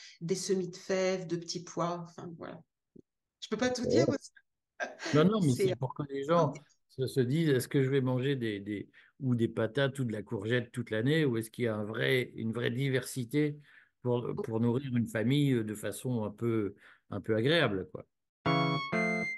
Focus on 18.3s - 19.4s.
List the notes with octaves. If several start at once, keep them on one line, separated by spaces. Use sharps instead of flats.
C#3 E3 F5 C#6
F3 A3 C7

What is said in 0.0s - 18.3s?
des semis de fèves, de petits pois. Enfin, voilà. Je peux pas tout dire. Non, non, mais c'est pour que les gens se, disent est-ce que je vais manger des, des, ou des patates ou de la courgette toute l'année ou est-ce qu'il y a un vrai, une vraie diversité pour, pour nourrir une famille de façon un peu, un peu agréable quoi?